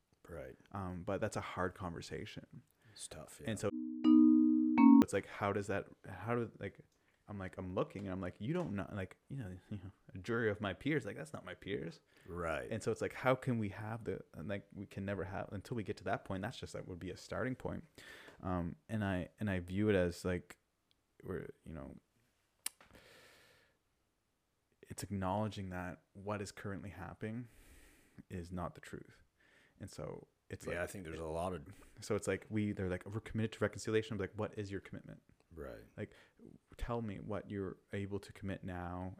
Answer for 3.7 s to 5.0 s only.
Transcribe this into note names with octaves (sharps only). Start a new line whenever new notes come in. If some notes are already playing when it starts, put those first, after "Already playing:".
Already playing: B3 D#4
B3 D#4
A#3 C#4